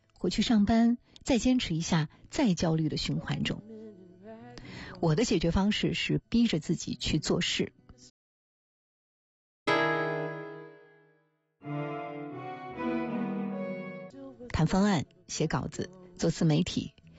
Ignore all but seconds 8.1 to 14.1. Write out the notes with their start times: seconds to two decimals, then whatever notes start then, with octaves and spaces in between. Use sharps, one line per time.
9.67 D#3 D4 E4 G#4
11.64 D3 E3 F5
12.30 C3 F#4
12.74 D#2 B3 E4 B4
13.07 D#3 G3 G#3 A#3 B3
13.51 F#3 C#5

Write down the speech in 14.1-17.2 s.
谈方案、写稿子、做自媒体，